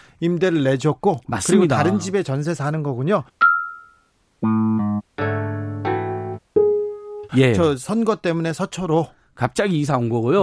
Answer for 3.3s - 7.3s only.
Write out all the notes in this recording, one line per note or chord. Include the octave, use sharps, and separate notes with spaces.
E6 F6
A2
G#2
G#2 D3 A3 C#5 G#6
E3 A3 F#4 G5
G#4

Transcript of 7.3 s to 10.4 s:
예. 저 선거 때문에 서초로 갑자기 이사 온 거고요.